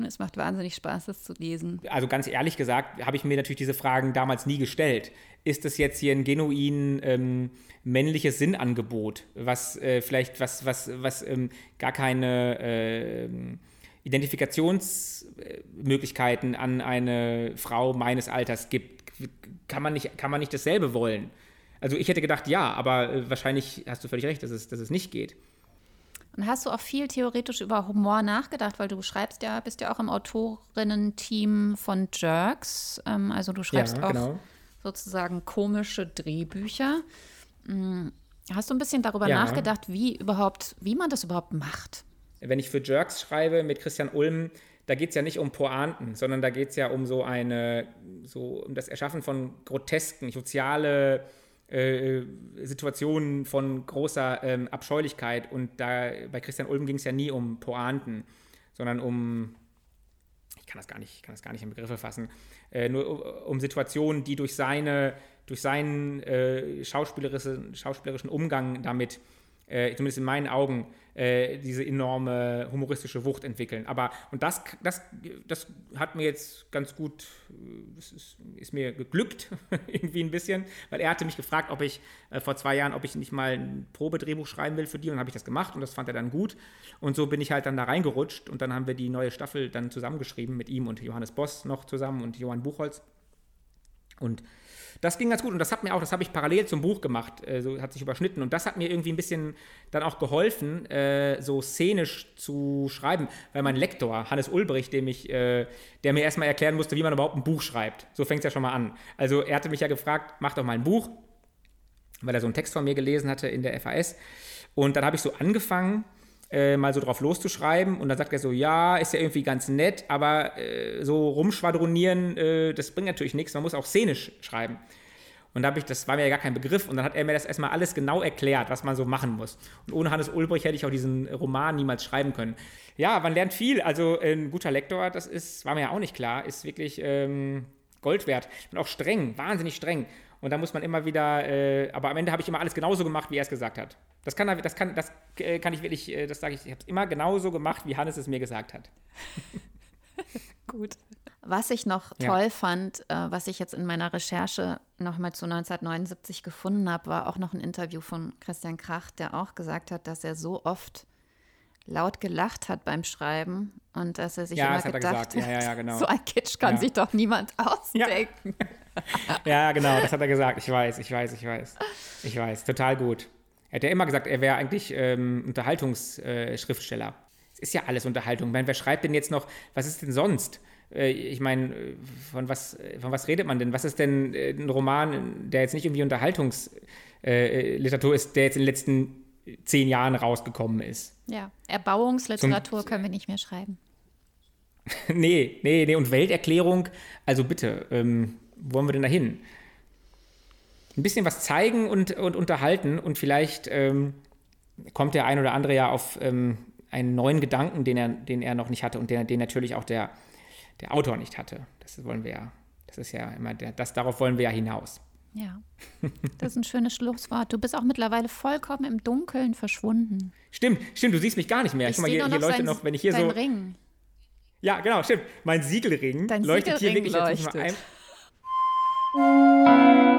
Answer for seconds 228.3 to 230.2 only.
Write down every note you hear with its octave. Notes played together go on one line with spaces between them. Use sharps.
C6
C#4 F5
B3 E4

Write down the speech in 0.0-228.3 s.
Es macht wahnsinnig Spaß, das zu lesen. Also ganz ehrlich gesagt, habe ich mir natürlich diese Fragen damals nie gestellt. Ist das jetzt hier ein genuin ähm, männliches Sinnangebot, was äh, vielleicht was was was ähm, gar keine äh, Identifikationsmöglichkeiten an eine Frau meines Alters gibt? Kann man nicht kann man nicht dasselbe wollen? Also ich hätte gedacht, ja, aber äh, wahrscheinlich hast du völlig recht, dass es, dass es nicht geht. Und hast du auch viel theoretisch über Humor nachgedacht, weil du schreibst ja, bist ja auch im Autorinnen-Team von Jerks. Ähm, also du schreibst ja, genau. auch sozusagen komische Drehbücher. Hm, hast du ein bisschen darüber ja. nachgedacht, wie überhaupt, wie man das überhaupt macht? Wenn ich für Jerks schreibe mit Christian Ulm, da geht es ja nicht um Pointen, sondern da geht es ja um so eine, so um das Erschaffen von grotesken, soziale äh, Situationen von großer ähm, Abscheulichkeit. Und da bei Christian Ulm ging es ja nie um Pointen, sondern um ich kann das gar nicht, kann das gar nicht in Begriffe fassen, äh, nur um Situationen, die durch seine, durch seinen äh, schauspielerischen, schauspielerischen Umgang damit äh, zumindest in meinen Augen, äh, diese enorme humoristische Wucht entwickeln. Aber, und das, das, das hat mir jetzt ganz gut, äh, das ist, ist mir geglückt, irgendwie ein bisschen, weil er hatte mich gefragt, ob ich äh, vor zwei Jahren, ob ich nicht mal ein Probedrehbuch schreiben will für die und dann habe ich das gemacht und das fand er dann gut. Und so bin ich halt dann da reingerutscht und dann haben wir die neue Staffel dann zusammengeschrieben mit ihm und Johannes Boss noch zusammen und Johann Buchholz. Und das ging ganz gut und das hat mir auch, das habe ich parallel zum Buch gemacht, äh, so hat sich überschnitten und das hat mir irgendwie ein bisschen dann auch geholfen, äh, so szenisch zu schreiben, weil mein Lektor, Hannes Ulbricht, dem ich, äh, der mir erstmal erklären musste, wie man überhaupt ein Buch schreibt. So fängt es ja schon mal an. Also er hatte mich ja gefragt, mach doch mal ein Buch, weil er so einen Text von mir gelesen hatte in der FAS. Und dann habe ich so angefangen äh, mal so drauf loszuschreiben. Und dann sagt er so, ja, ist ja irgendwie ganz nett, aber äh, so rumschwadronieren, äh, das bringt natürlich nichts. Man muss auch szenisch schreiben. Und da habe ich, das war mir ja gar kein Begriff. Und dann hat er mir das erstmal alles genau erklärt, was man so machen muss. Und ohne Hannes Ulbrich hätte ich auch diesen Roman niemals schreiben können. Ja, man lernt viel. Also ein guter Lektor, das ist, war mir ja auch nicht klar, ist wirklich ähm, Gold wert. Und auch streng, wahnsinnig streng. Und da muss man immer wieder, äh, aber am Ende habe ich immer alles genauso gemacht, wie er es gesagt hat. Das kann, das kann, das äh, kann ich wirklich, äh, das sage ich, ich habe es immer genauso gemacht, wie Hannes es mir gesagt hat. Gut. Was ich noch toll ja. fand, äh, was ich jetzt in meiner Recherche nochmal zu 1979 gefunden habe, war auch noch ein Interview von Christian Krach, der auch gesagt hat, dass er so oft laut gelacht hat beim Schreiben und dass er sich ja, immer gedacht hat, ja, ja, genau. so ein Kitsch kann sich doch niemand ausdenken. Ja. genau, das hat er gesagt. Ich weiß, ich weiß, ich weiß. Ich weiß, total gut. Er hat ja immer gesagt, er wäre eigentlich ähm, Unterhaltungsschriftsteller. Äh, es ist ja alles Unterhaltung. Ich meine, wer schreibt denn jetzt noch, was ist denn sonst? Äh, ich meine, von was, von was redet man denn? Was ist denn äh, ein Roman, der jetzt nicht irgendwie Unterhaltungsliteratur ist, der jetzt in den letzten zehn Jahren rausgekommen ist? Ja, Erbauungsliteratur Zum, können wir nicht mehr schreiben. nee, nee, nee. Und Welterklärung, also bitte, ähm, wo wollen wir denn da hin? ein bisschen was zeigen und, und unterhalten und vielleicht ähm, kommt der ein oder andere ja auf ähm, einen neuen Gedanken, den er, den er noch nicht hatte und den, den natürlich auch der, der Autor nicht hatte. Das wollen wir ja, das ist ja immer, der, das, darauf wollen wir ja hinaus. Ja, das ist ein schönes Schlusswort. Du bist auch mittlerweile vollkommen im Dunkeln verschwunden. Stimmt, stimmt, du siehst mich gar nicht mehr. Ich Guck mal, hier, hier leuchtet noch, wenn ich hier so. Ring. Ja, genau, stimmt. Mein Siegelring Dein leuchtet Siegelring hier wirklich leuchtet. jetzt mal ein.